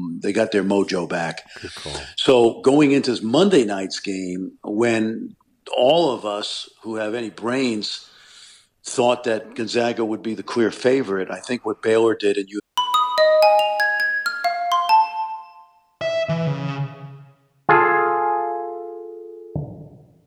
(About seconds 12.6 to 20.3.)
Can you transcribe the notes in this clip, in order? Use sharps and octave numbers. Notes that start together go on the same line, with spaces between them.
B5
D#6
D#5
G#5
F7
G#6
G#6
F6
F5
C6
A5
E5
E3
C#3
F4 G#4 A4